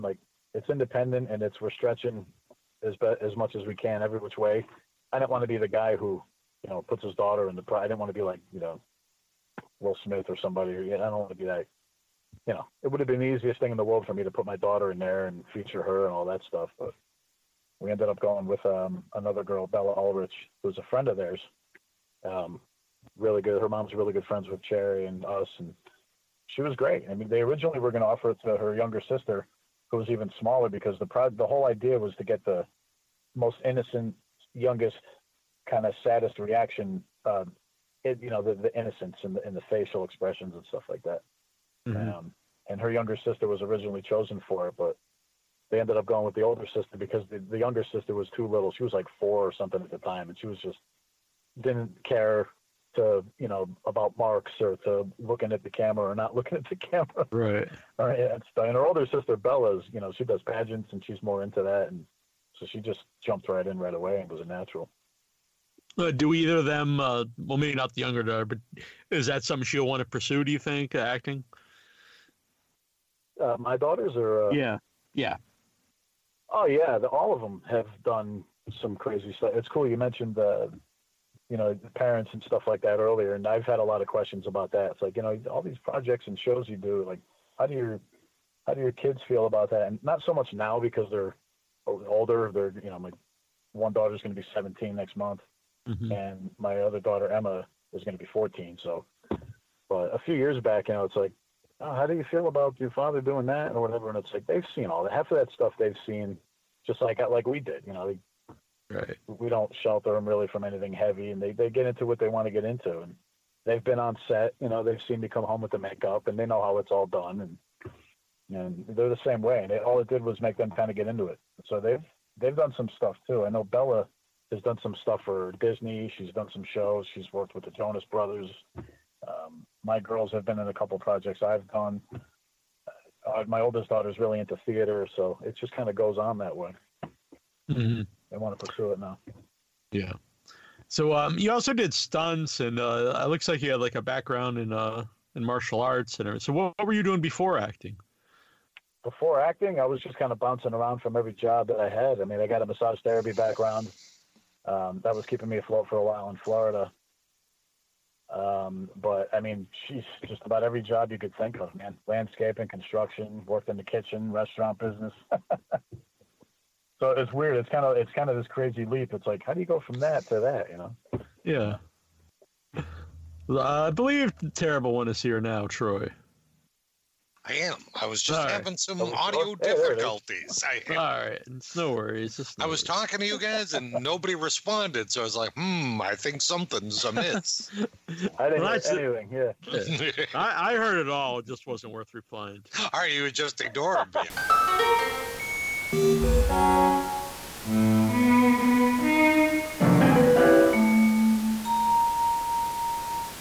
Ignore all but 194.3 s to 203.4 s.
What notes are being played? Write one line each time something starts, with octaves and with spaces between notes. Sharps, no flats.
G6
E6
F#4
A#4
C4
C#7
D#3 A#3 G4
A1 D2 B4
F#3 C#4 C#5
A2
B3
B3
D#4
C3 D#3 F3 A3 A#3 D4
D2 A#3 C4 G5 G#5
B4
C4 E4 G4 B4 C#5 F5
A3
A#5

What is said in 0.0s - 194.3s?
Like, it's independent, and it's we're stretching as be, as much as we can every which way. I didn't want to be the guy who, you know, puts his daughter in the. I didn't want to be like, you know, Will Smith or somebody. Or, I don't want to be that. You know, it would have been the easiest thing in the world for me to put my daughter in there and feature her and all that stuff, but we ended up going with um, another girl, Bella Ulrich, who's a friend of theirs. Um, really good. Her mom's really good friends with Cherry and us, and she was great. I mean, they originally were going to offer it to her younger sister, who was even smaller, because the pro- the whole idea was to get the most innocent, youngest, kind of saddest reaction. Uh, it, you know, the, the innocence and the, and the facial expressions and stuff like that. Mm-hmm. Um, and her younger sister was originally chosen for it, but they ended up going with the older sister because the, the younger sister was too little. She was like four or something at the time, and she was just didn't care to you know about marks or to looking at the camera or not looking at the camera. Right. All right. And her older sister Bella's, you know, she does pageants and she's more into that, and so she just jumped right in right away and was a natural. Uh, do either of them? Uh, well, maybe not the younger daughter, but is that something she'll want to pursue? Do you think uh, acting? Uh, my daughters are. Uh, yeah. Yeah. Oh yeah, the, all of them have done some crazy stuff. It's cool you mentioned the, you know, the parents and stuff like that earlier, and I've had a lot of questions about that. It's like you know, all these projects and shows you do, like how do your how do your kids feel about that? And not so much now because they're older. They're you know, my one daughter's going to be 17 next month, mm-hmm. and my other daughter Emma is going to be 14. So, but a few years back, you know, it's like oh, how do you feel about your father doing that or whatever? And it's like they've seen all that. Half of that stuff they've seen, just like like we did. You know, they, right? We don't shelter them really from anything heavy, and they they get into what they want to get into, and they've been on set. You know, they've seen me come home with the makeup, and they know how it's all done, and and they're the same way. And it, all it did was make them kind of get into it. So they've they've done some stuff too. I know Bella has done some stuff for Disney. She's done some shows. She's worked with the Jonas Brothers. Um, my girls have been in a couple projects I've done. Uh, my oldest daughter's really into theater, so it just kind of goes on that way. Mm-hmm. They want to pursue it now. Yeah. So um, you also did stunts, and uh, it looks like you had like a background in uh, in martial arts. And everything. so what, what were you doing before acting? Before acting, I was just kind of bouncing around from every job that I had. I mean, I got a massage therapy background. Um, that was keeping me afloat for a while in Florida. Um, but I mean, she's just about every job you could think of, man. Landscaping, construction, worked in the kitchen, restaurant business. so it's weird. It's kind of it's kind of this crazy leap. It's like, how do you go from that to that? You know? Yeah. I believe the terrible one is here now, Troy. I am. I was just All right. having some Oh, audio oh, there it is. difficulties. I am. All right, it's no worries. Just no I was worries. talking to you guys and nobody responded, so I was like, "Hmm, I think something's amiss." I didn't Well, hear anything. Yeah. Yeah. I, I heard it all. It just wasn't worth replying to. Are you just ignoring me?